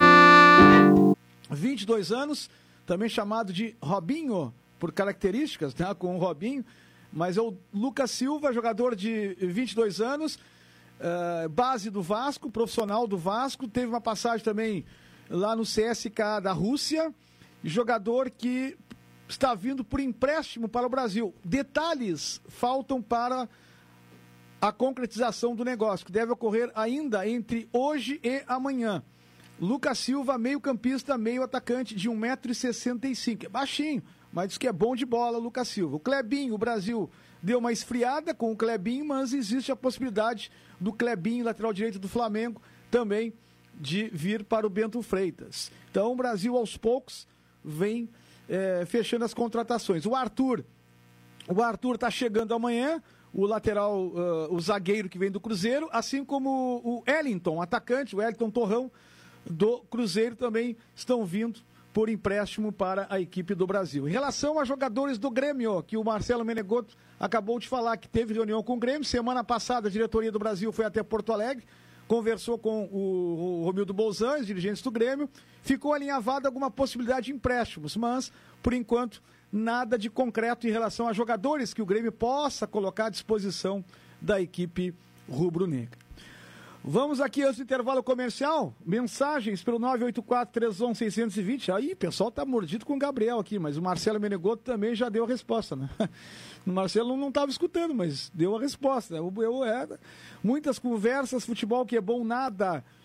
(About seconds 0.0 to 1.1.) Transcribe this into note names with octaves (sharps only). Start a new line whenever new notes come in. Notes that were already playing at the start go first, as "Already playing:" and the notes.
Already playing: F3 C4 D4 F4
D3 G3 F4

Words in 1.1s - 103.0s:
22 anos, também chamado de Robinho, por características, né, com o Robinho, mas é o Lucas Silva, jogador de 22 anos, uh, base do Vasco, profissional do Vasco, teve uma passagem também lá no CSK da Rússia, jogador que está vindo por empréstimo para o Brasil. Detalhes faltam para a concretização do negócio, que deve ocorrer ainda entre hoje e amanhã. Lucas Silva, meio-campista, meio atacante de 1,65m. É baixinho, mas diz que é bom de bola, Lucas Silva. O Clebinho, o Brasil deu uma esfriada com o Clebinho, mas existe a possibilidade do Clebinho, lateral direito do Flamengo, também de vir para o Bento Freitas. Então o Brasil aos poucos vem é, fechando as contratações. O Arthur, o Arthur está chegando amanhã, o lateral, uh, o zagueiro que vem do Cruzeiro, assim como o Wellington, atacante, o Wellington Torrão do Cruzeiro também estão vindo por empréstimo para a equipe do Brasil. Em relação a jogadores do Grêmio, que o Marcelo Menegoto acabou de falar que teve reunião com o Grêmio, semana passada a diretoria do Brasil foi até Porto Alegre, conversou com o, o Romildo Bolzan, dirigentes do Grêmio, ficou alinhavada alguma possibilidade de empréstimos, mas, por enquanto, nada de concreto em relação a jogadores que o Grêmio possa colocar à disposição da equipe rubro-negra. Vamos aqui antes do intervalo comercial, mensagens pelo 984-31-620. Aí, pessoal tá mordido com o Gabriel aqui, mas o Marcelo Menegoto também já deu a resposta, né? O Marcelo não estava escutando, mas deu a resposta. Eu, é, muitas conversas, futebol que é bom nada,